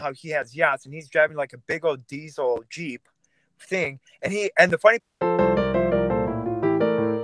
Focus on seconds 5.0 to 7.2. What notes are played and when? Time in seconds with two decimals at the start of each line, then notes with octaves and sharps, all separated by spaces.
5.21 F3 A4 C5
5.39 C2 A4 C5
5.57 C2 A#4 D5
5.74 F3 C5 E5
5.92 C2 A#4 D5
6.10 A#2 A4 C5
6.27 A2 E4
6.46 A2 F4
6.62 E3 E4 G4
6.80 A3 A#4 D5
6.98 A2